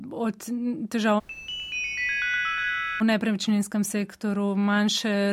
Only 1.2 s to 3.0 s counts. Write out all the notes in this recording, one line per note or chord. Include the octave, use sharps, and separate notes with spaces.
E7
F#7
E7
D#7
C#7
B6
G#6
F#6
F#6
E6
G#6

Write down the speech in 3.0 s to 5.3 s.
v nepremičninskem sektoru, manjše